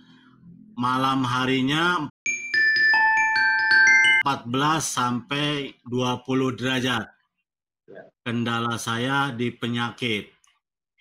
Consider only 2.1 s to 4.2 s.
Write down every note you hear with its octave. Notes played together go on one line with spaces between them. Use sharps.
D7
A6
A6
A5
D7
G6
A6
G6
C7
F#7